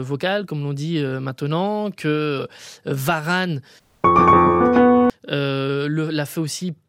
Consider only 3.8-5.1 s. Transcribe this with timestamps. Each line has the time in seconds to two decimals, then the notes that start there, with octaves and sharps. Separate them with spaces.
4.04 F2 C#6
4.16 F2 D6
4.28 C#6
4.33 F2
4.46 F2
4.60 B3
4.76 B3